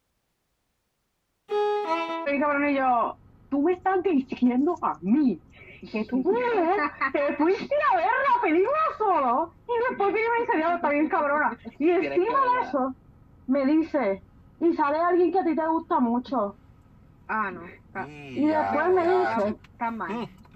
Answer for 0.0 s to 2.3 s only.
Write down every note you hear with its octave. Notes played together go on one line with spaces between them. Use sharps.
G#4
E4